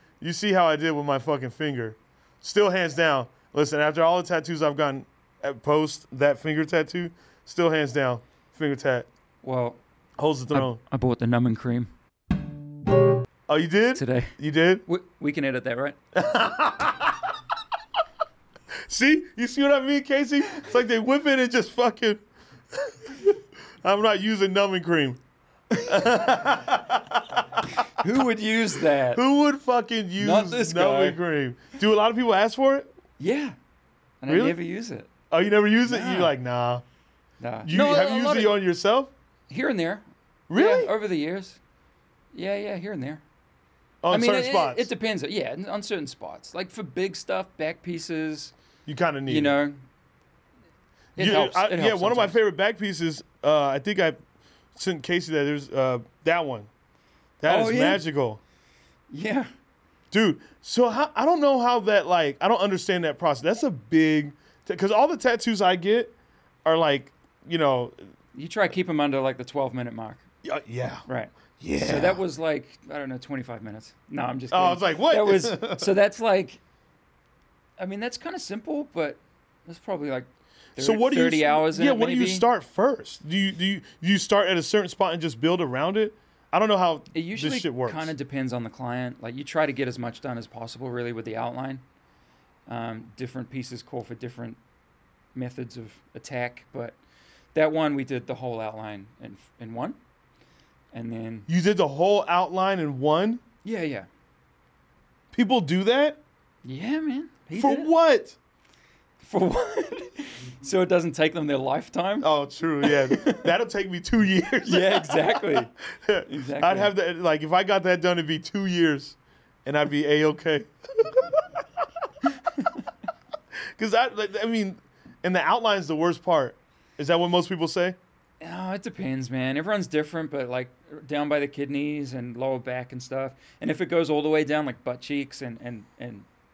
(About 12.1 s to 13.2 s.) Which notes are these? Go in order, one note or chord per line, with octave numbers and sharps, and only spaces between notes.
D3
B2 D3 D#3 G#3 G4 C#5